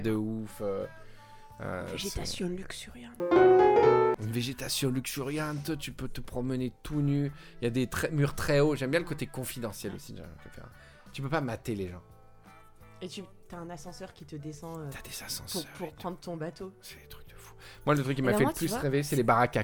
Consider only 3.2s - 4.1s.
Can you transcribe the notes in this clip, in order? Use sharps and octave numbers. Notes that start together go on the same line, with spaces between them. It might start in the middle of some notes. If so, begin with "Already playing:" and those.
Already playing: F3
F4
B2 F#4
G#4
A#4
B2 A4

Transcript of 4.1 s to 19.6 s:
Une végétation luxuriante, tu peux te promener tout nu. Il y a des murs très hauts. J'aime bien le côté confidentiel aussi. Tu peux pas mater les gens. Et tu as un ascenseur qui te descend euh, T'as des ascenseurs. pour prendre ton bateau. C'est des trucs de fou. Moi, le truc qui m'a fait moi, le plus vois, rêver, c'est les baraques à